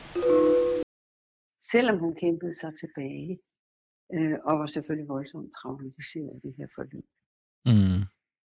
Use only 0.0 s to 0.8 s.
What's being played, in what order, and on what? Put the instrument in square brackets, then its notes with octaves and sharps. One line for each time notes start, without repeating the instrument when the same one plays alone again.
[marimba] F4
B4
D#4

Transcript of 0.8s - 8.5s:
Selvom hun kæmpede sig tilbage, øh, og var selvfølgelig voldsomt traumatiseret i det her forløb. Mm.